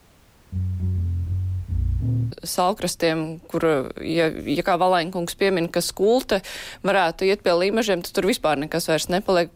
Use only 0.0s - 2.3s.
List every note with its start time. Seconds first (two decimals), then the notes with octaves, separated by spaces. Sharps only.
0.52 F#2
0.80 F#2
0.95 F1
1.26 F#1
1.68 A#1 F2
1.99 D2 A#2 C4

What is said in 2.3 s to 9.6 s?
salkrastiem, kur, ja, ja kā Valēņkungs piemin, ka skulte varētu iet pie līmežiem, tad tur vispār nekas vairs nepaliek.